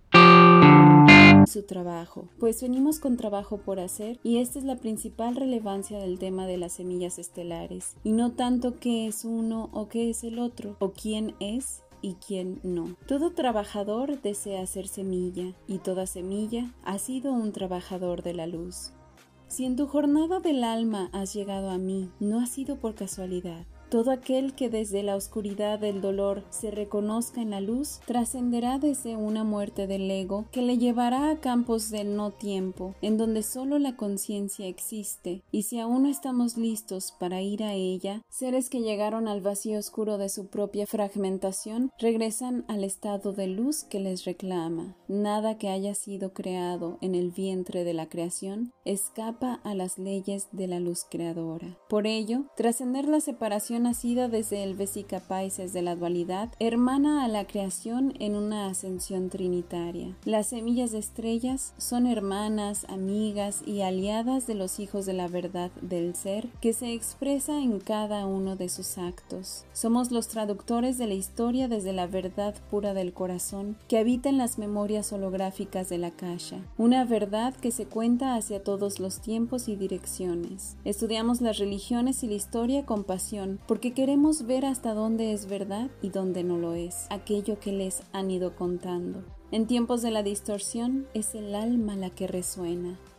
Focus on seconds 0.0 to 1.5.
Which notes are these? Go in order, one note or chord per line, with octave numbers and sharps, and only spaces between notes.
F3 G4
D3
G2 F4